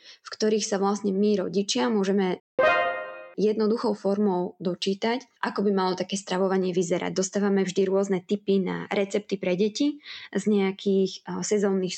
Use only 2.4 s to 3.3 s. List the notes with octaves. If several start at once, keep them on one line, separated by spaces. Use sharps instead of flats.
C5 D#5 F5